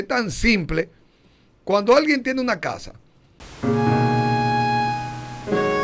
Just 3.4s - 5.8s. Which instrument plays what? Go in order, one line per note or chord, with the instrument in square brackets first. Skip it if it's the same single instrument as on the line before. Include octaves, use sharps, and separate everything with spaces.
[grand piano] A#2 C#3
[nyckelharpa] G#5
[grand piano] B2 D#3
G#3
[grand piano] D#3 F#3 [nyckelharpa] C#5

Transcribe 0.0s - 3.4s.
Es tan simple Cuando alguien tiene una casa